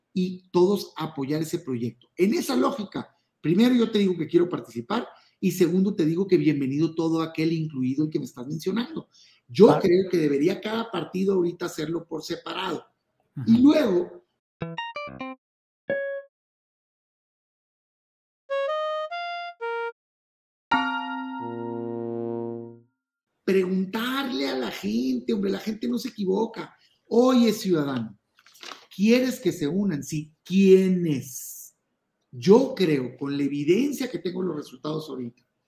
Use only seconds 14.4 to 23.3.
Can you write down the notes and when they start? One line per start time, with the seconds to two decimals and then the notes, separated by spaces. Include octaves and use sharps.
14.62 E3
14.78 A#5
14.96 D5
15.07 C2
15.21 C4
15.90 C#5
18.50 C#5
18.68 D#5
19.11 F5
19.61 A#4
20.71 C4 A5 A#5 F6
21.41 A#2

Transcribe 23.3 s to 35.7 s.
preguntarle a la gente, hombre, la gente no se equivoca. Oye, ciudadano, ¿quieres que se unan? Sí, ¿quiénes? Yo creo, con la evidencia que tengo los resultados ahorita